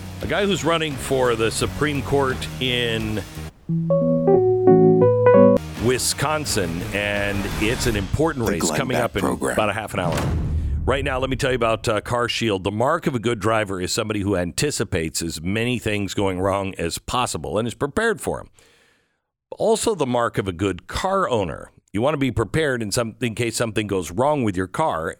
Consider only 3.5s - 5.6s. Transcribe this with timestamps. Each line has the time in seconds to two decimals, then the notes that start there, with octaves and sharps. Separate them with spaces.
3.69 E3
3.90 C#5
4.01 B3
4.27 G4
4.34 A2 F#4
4.67 E3 A3 C#4 F#4
5.01 A2 B4
5.26 B4
5.34 G3 B3 C#5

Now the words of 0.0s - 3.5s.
a guy who's running for the Supreme Court in